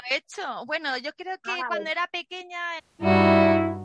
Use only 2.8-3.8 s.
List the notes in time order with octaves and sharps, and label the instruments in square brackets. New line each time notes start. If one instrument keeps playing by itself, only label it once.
[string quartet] G2 D#4 F#4 [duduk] G3 [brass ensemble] E4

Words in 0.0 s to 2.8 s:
he hecho. Bueno, yo creo que cuando era pequeña